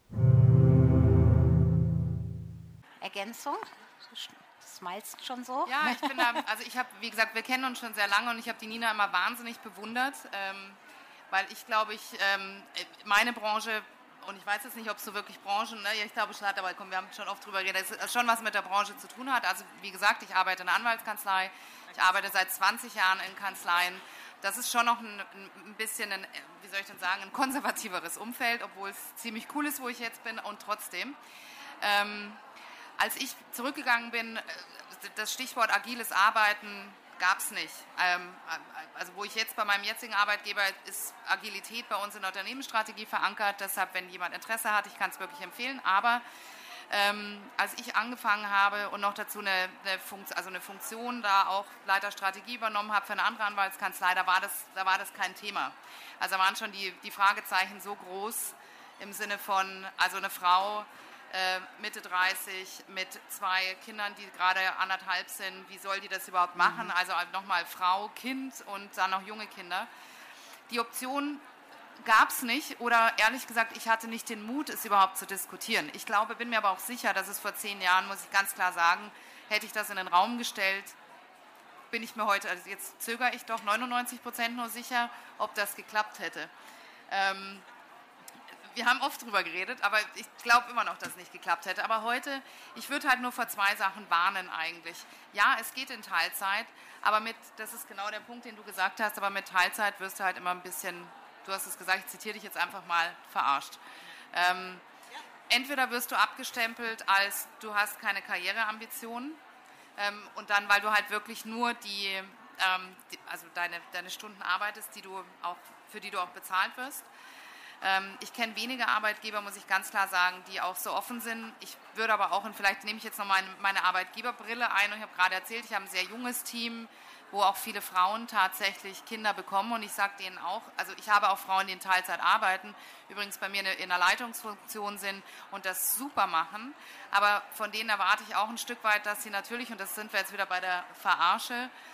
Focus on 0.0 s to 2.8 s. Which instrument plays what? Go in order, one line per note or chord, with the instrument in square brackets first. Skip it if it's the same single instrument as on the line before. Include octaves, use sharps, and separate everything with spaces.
[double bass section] E2 A2 C3 E3